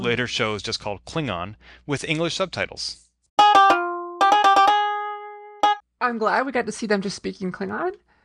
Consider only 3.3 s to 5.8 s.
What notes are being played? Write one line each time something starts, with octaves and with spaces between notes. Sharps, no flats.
G#4
G4
F4
G4
G#4
G4
G4
G#4
G#4